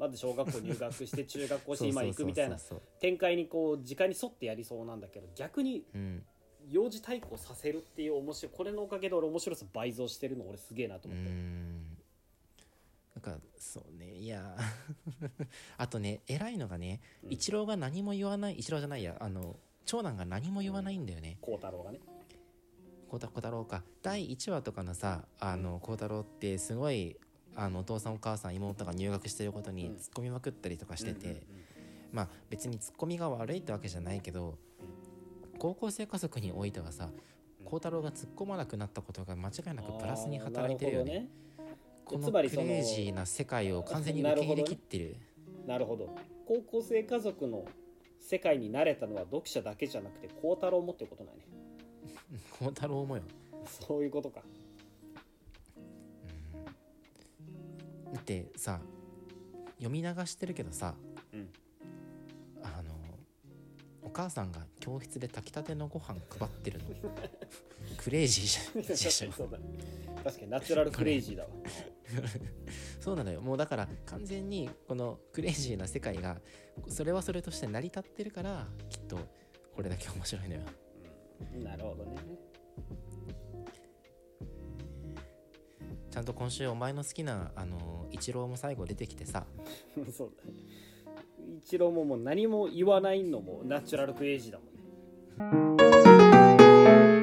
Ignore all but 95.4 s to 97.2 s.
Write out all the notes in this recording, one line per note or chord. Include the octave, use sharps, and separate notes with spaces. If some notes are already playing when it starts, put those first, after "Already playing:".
Already playing: G#3
D#3
A#3 C#5
C#5
F#3 A#4
G#4
B2 G4
B2 G#4
A3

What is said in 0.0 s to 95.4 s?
まず小学校入学して 中学校して今行くみたいな展開にこう時間に沿ってやりそうなんだけど逆に幼児対抗させるっていう面白いこれのおかげで俺面白さ倍増してるの俺すげえなとう思って、ん。なんかそうねいや。あとね偉いのがね一郎が何も言わない一郎じゃないやあの長男が何も言わないんだよね。孝太郎がね。孝太孝太郎か。第1話とかのさあの孝太郎ってすごい あのお父さんお母さん妹が入学してることにうん。突っ込みまくったりとかしてて、まあ別にツッコミが悪いってわけじゃないけど高校生家族においてはさ孝太郎が突っ込まなくなったことが間違いなくプラスに働いてるよね。このクつまりそのレイジーな世界を完全に受け入れきってる。なるほど。高校生家族の世界に慣れたのは読者だけじゃなくて孝太郎もっていうことないね。孝太郎もよ。そういうことかだってさ読み流してるけどさうん。あのお母さんが教室で炊きたてのご飯配ってるの。クレイジーじゃん。でしょそうだ。確かにナチュラルクレイジーだわ。そうなのよ。もうだから完全にこのクレイジーな世界がそれはそれとして成り立ってるからきっとこれだけ面白いのよ。なるほどねちゃんと今週お前の好きなあのイチローも最後出てきてさ。そうだね。一郎ももう何も言わないのもナチュラルクレイジーだもんね。